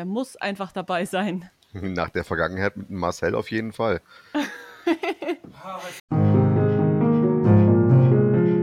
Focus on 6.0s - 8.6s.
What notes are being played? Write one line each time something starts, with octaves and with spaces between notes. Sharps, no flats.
G#2 D#3
C3
G#3
D#3
A#3
F#3
G#2 F3
A#2
C3 C#4
G#3
F3